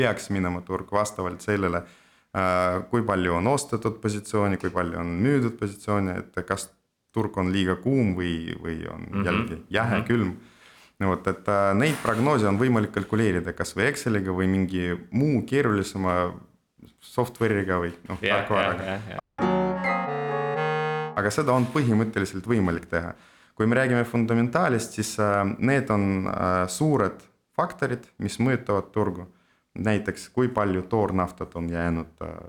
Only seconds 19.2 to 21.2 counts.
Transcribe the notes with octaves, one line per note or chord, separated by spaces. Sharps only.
D#2 F#3 C#4 D#5 A5
F#3
A#3 C4 D#6 B6 C7
D3
G#4 C#5
D#3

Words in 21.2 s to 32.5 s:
aga seda on põhimõtteliselt võimalik teha. kui me räägime fundamentaalist, siis äh, need on äh, suured faktorid, mis mõjutavad turgu. näiteks, kui palju toornaftat on jäänud